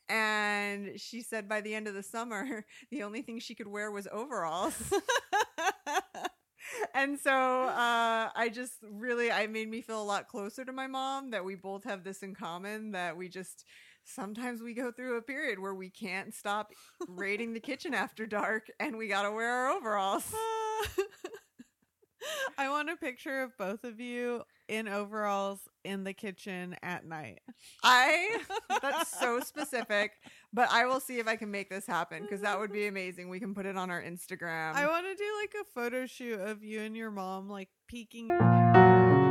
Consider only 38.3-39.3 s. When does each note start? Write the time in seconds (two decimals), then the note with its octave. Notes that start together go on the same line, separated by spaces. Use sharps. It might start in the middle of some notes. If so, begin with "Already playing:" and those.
Already playing: F4
38.40 A#2 F3
38.74 F#3 F#4
39.10 C#3 F#3